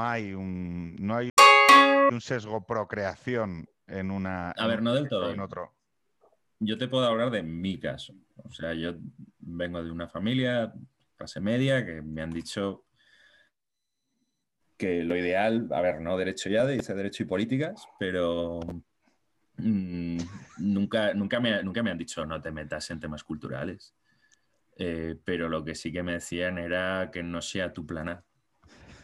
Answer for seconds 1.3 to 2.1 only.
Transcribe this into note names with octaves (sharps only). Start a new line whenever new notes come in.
G#4 C#5
C#4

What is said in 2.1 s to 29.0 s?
un sesgo procreación en una... A ver, no del todo. En otro. Yo te puedo hablar de mi caso. O sea, yo vengo de una familia clase media que me han dicho que lo ideal, a ver, no derecho ya, dice derecho y políticas, pero mm, nunca, nunca, me, nunca me han dicho no te metas en temas culturales. Eh, pero lo que sí que me decían era que no sea tu plana.